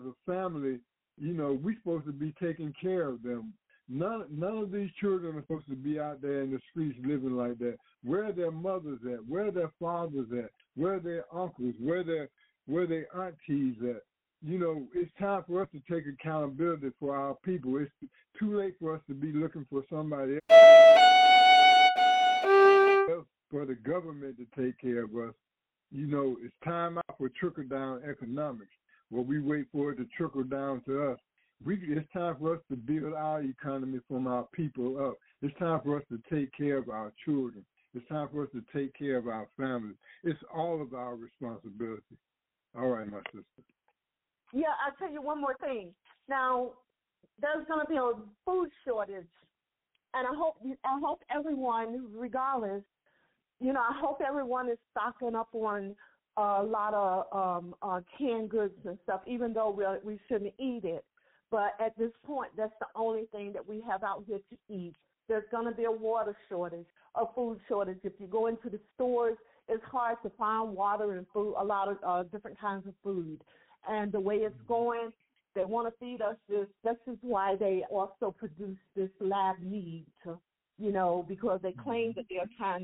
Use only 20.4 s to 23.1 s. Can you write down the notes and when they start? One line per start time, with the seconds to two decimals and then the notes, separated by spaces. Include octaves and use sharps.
20.51 E5
20.99 F#5
21.98 F#5
22.47 G4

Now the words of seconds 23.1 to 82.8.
else, for the government to take care of us. You know, it's time out for trickle down economics, where we wait for it to trickle down to us. We, it's time for us to build our economy from our people up. It's time for us to take care of our children. It's time for us to take care of our families. It's all of our responsibility. All right, my sister. Yeah, I'll tell you one more thing. Now, there's going to be a food shortage, and I hope I hope everyone, regardless, you know, I hope everyone is stocking up on a lot of um, uh, canned goods and stuff, even though we we shouldn't eat it. But at this point, that's the only thing that we have out here to eat. There's going to be a water shortage, a food shortage. If you go into the stores, it's hard to find water and food, a lot of uh, different kinds of food. And the way it's going, they want to feed us this. This is why they also produce this lab meat, you know, because they claim that they're trying